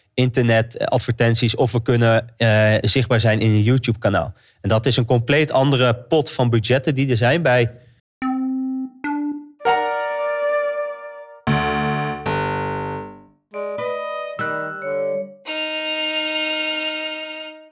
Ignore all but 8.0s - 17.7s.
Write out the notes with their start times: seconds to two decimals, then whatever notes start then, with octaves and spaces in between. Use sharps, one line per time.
8.22 C4
9.04 D4
9.65 A#4 D5 F#5 A#5
11.47 D2
12.26 G1
13.54 G#3 D5
13.78 B4 D#5
14.39 D#3 G3 E6 F#6
14.82 D3 C#5
15.46 D#4 F6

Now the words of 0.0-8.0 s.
internetadvertenties. Of we kunnen eh, zichtbaar zijn in een YouTube-kanaal. En dat is een compleet andere pot van budgetten die er zijn bij,